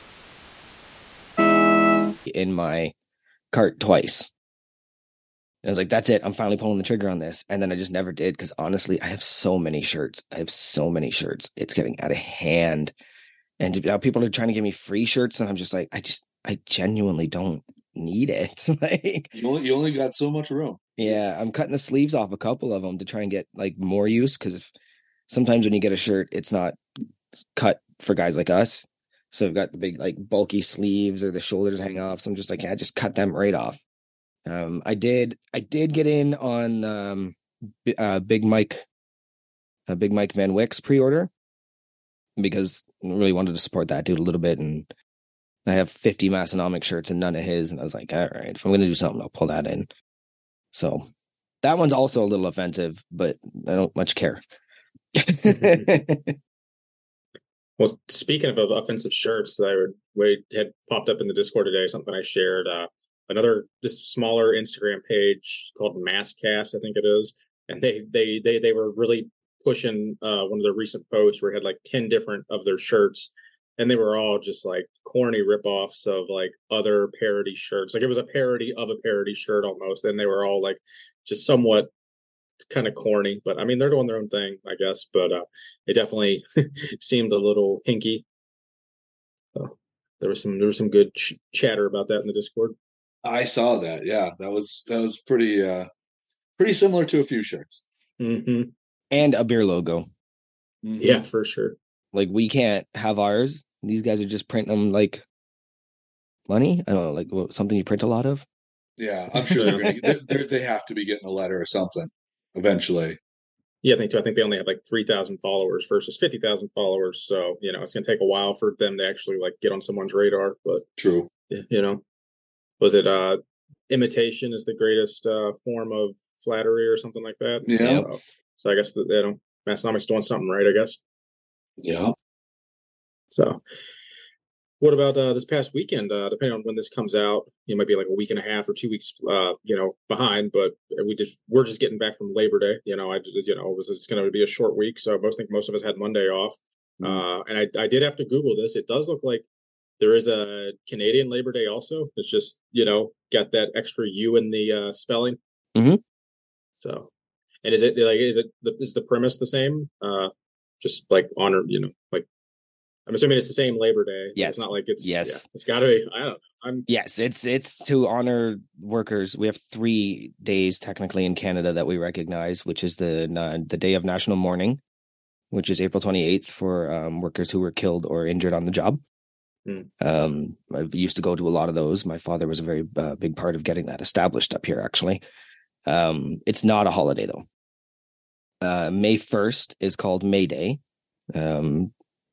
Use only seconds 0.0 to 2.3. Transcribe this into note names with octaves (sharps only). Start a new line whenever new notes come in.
E2 G#3 D#4 G#4 E5